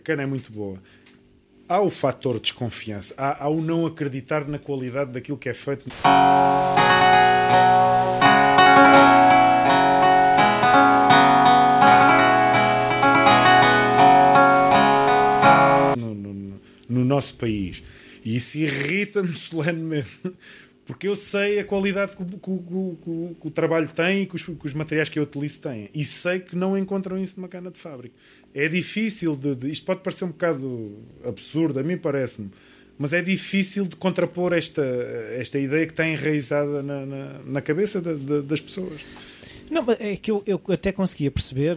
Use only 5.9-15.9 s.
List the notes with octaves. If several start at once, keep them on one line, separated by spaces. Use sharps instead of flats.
C#3 F#3
B2 F#3 G#4
F#4
F#4
G#4
B2 F#3
C#3 G#3 F#4
F#4
C#4
C#4
E4
B2 F#3 C#4
E4
C#3 F#3
F#4
B2 G#3 E4
B3
C#4
C#3 F#3 B3
B3
G#3 C#4
B2 B3
C#4
E4
F#4
B2 G#3 E4
E4
C#4
E4
B2 G#3 G#4
F#4
B3
C#3 F#3
C#4
C#3 G#3
B3
C#3 E3 G#3 C#4